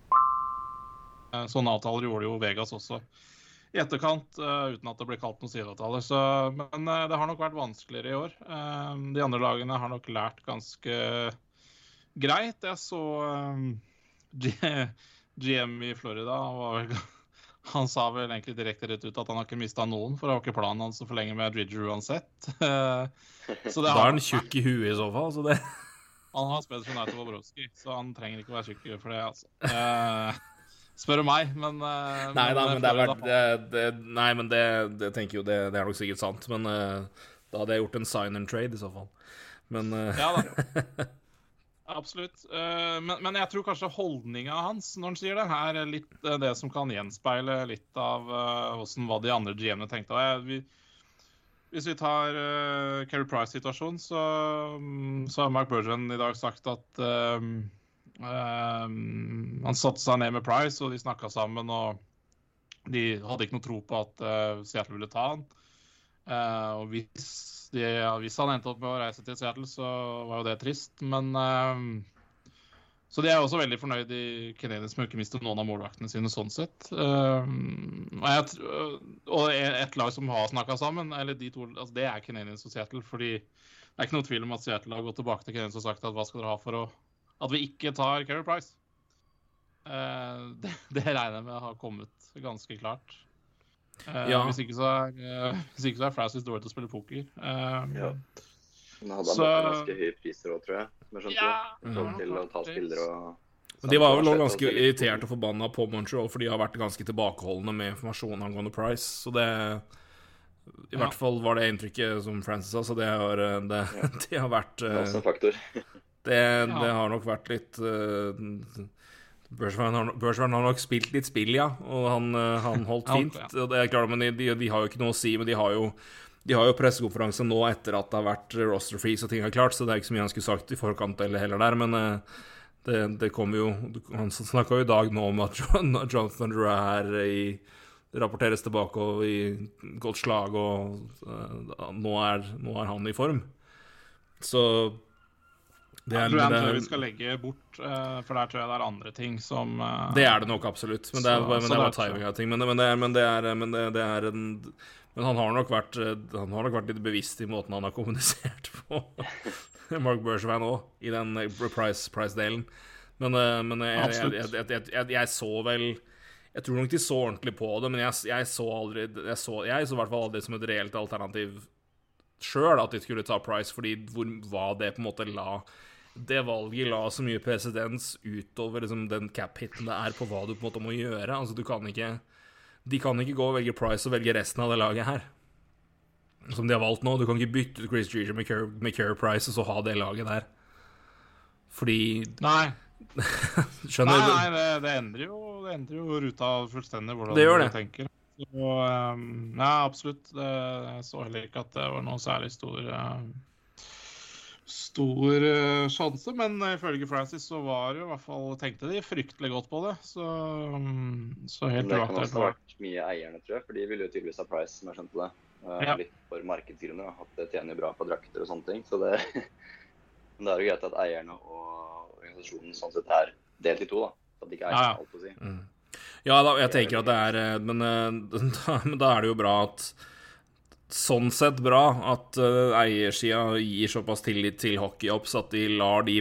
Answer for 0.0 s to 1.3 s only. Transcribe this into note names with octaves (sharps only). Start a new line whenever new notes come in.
C6 D6 E6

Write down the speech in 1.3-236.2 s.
sånne avtaler gjorde jo Vegas også i etterkant, uh, uten at det ble kalt noen sideavtaler. Så, men uh, det har nok vært vanskeligere i år. de andre lagene har nok lært ganske greit. Jeg så GM i Florida var vel han sa vel egentlig direkte rett ut at han har ikke mista noen, for det var ikke planen hans å forlenge med Dridger uansett. så da er han tjukk i huet i så fall. Så det... Han har spilt for Naito Wobrowski, så han trenger ikke å være tjukk i huet for det. altså. Uh, spør du meg, men uh, Nei da, men, det er vært det, det, Nei, men det, det tenker jo det, det, er nok sikkert sant. Men uh, da hadde jeg gjort en sign and trade i så fall. Men Ja da. Absolutt. Eh, men, men, jeg tror kanskje holdninga hans når han sier det, er litt eh, det som kan gjenspeile litt av hvordan, eh, hva de andre GM-ene tenkte. Vi, hvis vi tar uh, Keri Price-situasjonen, så, mm, så, har Mark Burgeon i dag sagt at um, um, Han satte seg ned med Price, og de snakka sammen. og De hadde ikke noe tro på at uh, Seattle ville ta han. Uh, og hvis de, ja, hvis han endte opp med å reise til Seattle, så var jo det trist. Men uh, Så de er også veldig fornøyd i Canadiens med ikke miste noen av målvaktene sine sånn sett. Uh, og, jeg, og, et lag som har snakka sammen, eller de to, altså det er Canadiens og Seattle. fordi det er ikke noe tvil om at Seattle har gått tilbake til Canadiens og sagt at hva skal dere ha for å, at vi ikke tar Keri Price. Det, det regner jeg med har kommet ganske klart. Eh, Ja. Hvis ikke så er, uh, hvis ikke så er Francis dårlig til å spille poker. Uh, Ja. Men hadde han Så- ganske høye priser òg, tror jeg. Skjønte. Ja, til å ta spillere og Men de var vel også ganske irriterte irritert og forbanna på Montreal, for de har vært ganske tilbakeholdne med informasjon angående Price. Så det I Ja. hvert fall var det inntrykket som Francis sa, så det har, eh, det, det har vært Det også en faktor. Det, Ja. det har nok vært litt Bergevin har, har nok spilt litt spill, ja, og han, eh, han holdt fint. det er klart, men de, de, de har jo ikke noe å si, men de har jo de har jo pressekonferanse nå etter at det har vært roster freeze og ting er klart, så det er ikke så mye han skulle sagt i forkant eller heller der, men eh, det, det kommer jo Han snakka jo i dag nå om at Jonathan i rapporteres tilbake og i godt slag, og eh, nå, er, nå er han i form. Så det er, jeg, tror vi skal legge bort, eh, for der tror jeg det er andre ting som eh, det er det nok absolutt, men det er, men det er bare timing av ting. Men, det- men, det er, men, det er, men det, er en Men han har nok vært Han har nok vært litt bevisst i måten han har kommunisert på. Mark Bergevin òg, i den eh, price- price-delen. men, eh, men jeg, jeg, jeg, jeg, så vel Jeg tror nok de så ordentlig på det, men jeg, jeg så aldri Jeg så, jeg så i hvert fall aldri som et reelt alternativ sjøl at de skulle ta Price, fordi hvor, hva det på en måte la det valget la så mye presedens utover liksom, den cap-hiten det er på hva du på en måte må gjøre. Altså, du kan ikke De kan ikke gå og velge Price og velge resten av det laget her. Som de har valgt nå. Du kan ikke bytte ut Chris Jeger med Care, Price og så ha det laget der. Fordi Nei, Skjønner nei, nei det, det, endrer jo, det endrer jo ruta fullstendig, hvordan Det gjør du tenker. Så, um, nei, absolutt. Det, jeg så heller ikke at det var noen særlig stor eh, Stor uh, sjanse, men ifølge Francis så var det jo i hvert fall tenkte de fryktelig godt på det. Så, um, så helt Men det kan også ha vært mye eierne, tror jeg. For de ville jo tydeligvis ha Price, som jeg skjønte det. Uh, Ja. Litt for markedsgrunner, at det tjener bra på drakter og sånne ting. Så det, men det er jo greit at eierne og organisasjonen sånn sett er delt i to, da. Så at de ikke eier Ja, ja. alt å si. Mm. Ja, da, jeg tenker at det er eh, Men, da, men da er det jo bra at Sånn sett bra at uh, eiersida gir såpass tillit til hockeyops at de lar de